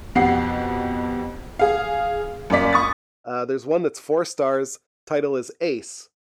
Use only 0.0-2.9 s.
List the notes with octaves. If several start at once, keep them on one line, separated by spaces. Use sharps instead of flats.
F2 B2 G4 F#5 C7
G#4 F5
F#2 A#3 D5 B6
C#6 D#6 A6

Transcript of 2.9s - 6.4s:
Uh, there's one that's four stars. Title is Ace,